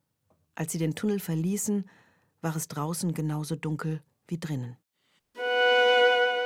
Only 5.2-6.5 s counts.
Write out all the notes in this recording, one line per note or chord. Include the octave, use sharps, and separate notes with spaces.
B4 F#5